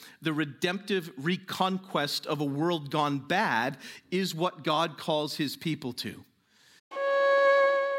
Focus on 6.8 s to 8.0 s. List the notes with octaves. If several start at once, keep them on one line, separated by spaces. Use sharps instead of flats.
C#5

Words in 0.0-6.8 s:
the redemptive reconquest of a world gone bad is what God calls his people to.